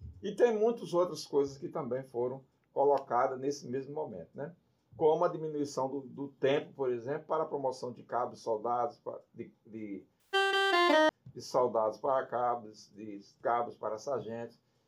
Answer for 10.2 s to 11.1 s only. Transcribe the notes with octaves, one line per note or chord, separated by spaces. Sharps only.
G4
G4
F4
D4
D#4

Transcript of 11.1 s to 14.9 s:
de soldados para cabos, de cabos para sargentos